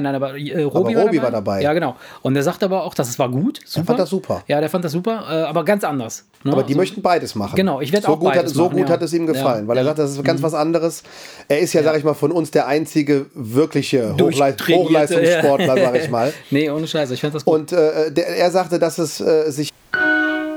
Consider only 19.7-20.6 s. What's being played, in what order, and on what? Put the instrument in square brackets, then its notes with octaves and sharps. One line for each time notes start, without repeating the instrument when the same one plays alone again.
[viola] D#4 F#4 [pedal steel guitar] F#6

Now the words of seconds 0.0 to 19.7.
Nein, aber äh, Robi, aber Robi war, dabei. war, dabei. Ja, genau. Und der sagt aber auch, dass es war gut. Super. Der fand das super. Ja, der fand das super, äh, aber ganz anders. Ne? Aber die so. möchten beides machen. Genau, ich werde so auch gut beides hat, So machen, gut ja. hat es ihm gefallen, ja. weil er sagt, das ist ganz mhm. was anderes. Er ist ja, ja. sag ich mal, von uns der einzige wirkliche Hochleist Hochleistungssportler, sag ich mal. nee, ohne Scheiße, ich fand das Und äh, der, er sagte, dass es äh, sich